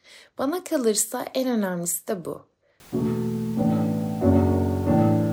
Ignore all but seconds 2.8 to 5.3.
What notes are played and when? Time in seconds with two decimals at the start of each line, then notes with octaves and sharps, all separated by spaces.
2.92 E2 B2 A3
3.57 A1 A2 E3 B3 D4
4.21 F#1 F#2 F#3 D4 F#4
4.87 A2 E3 D4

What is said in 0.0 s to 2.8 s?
Bana kalırsa en önemlisi de bu.